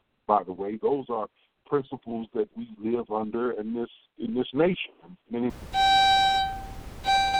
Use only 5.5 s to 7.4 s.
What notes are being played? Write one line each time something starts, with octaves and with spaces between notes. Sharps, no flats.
G5
G5